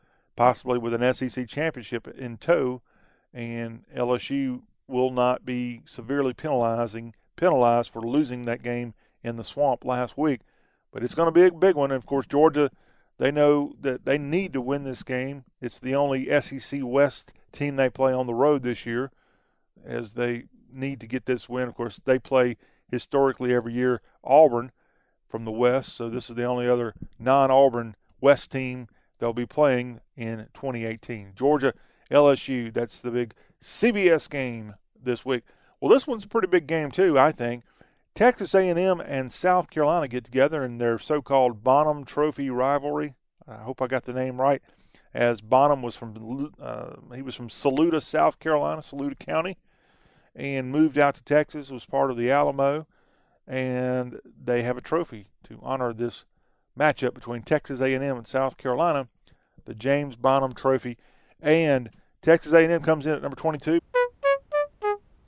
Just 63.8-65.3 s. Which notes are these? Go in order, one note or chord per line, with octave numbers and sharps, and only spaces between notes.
B4
C#5
D5
G#4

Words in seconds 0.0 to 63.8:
possibly with an SEC championship in tow, and LSU will not be severely penalizing penalized for losing that game in the swamp last week. But it's going to be a big one. And of course, Georgia, they know that they need to win this game. It's the only SEC West team they play on the road this year, as they need to get this win. Of course, they play historically every year Auburn from the West. So this is the only other non Auburn West team they'll be playing in 2018. Georgia LSU, that's the big CBS game this week. Well, this one's a pretty big game too, I think. Texas A&M and South Carolina get together in their so-called Bonham Trophy rivalry. I hope I got the name right. As Bonham was from uh, he was from Saluda, South Carolina, Saluda County, and moved out to Texas. Was part of the Alamo, and they have a trophy to honor this matchup between Texas A&M and South Carolina, the James Bonham Trophy, and Texas A&M comes in at number 22.